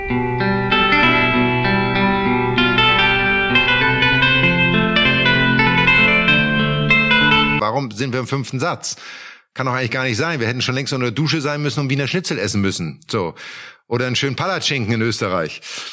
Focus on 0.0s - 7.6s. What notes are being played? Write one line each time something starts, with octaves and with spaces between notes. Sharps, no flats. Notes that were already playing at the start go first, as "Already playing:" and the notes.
Already playing: G4
B2
G3
G3 A4
D4
B2 E4
B2
G3
G3
B2
B2 F4
A4
G3
G4
G3
B2
C5
B4
C3 A4
B4
C3
C5
F3 C5
A3
D5
C3 C5
B4
C3
A4
F3 B4
B4
C5
A3
D5
D3 C5
A3
A3 C5
B4
D3
A4